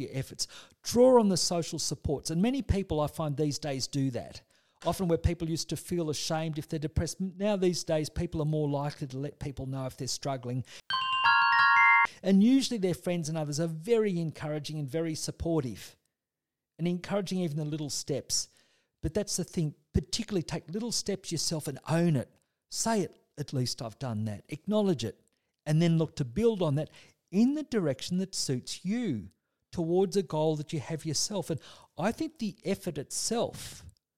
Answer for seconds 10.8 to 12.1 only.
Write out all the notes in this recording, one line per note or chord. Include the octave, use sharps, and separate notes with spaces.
C6 G6 G7
F7
F7
A#5 C#6 F6 G#6
G6
A#6
A#5 C#6 F6 G#6
C7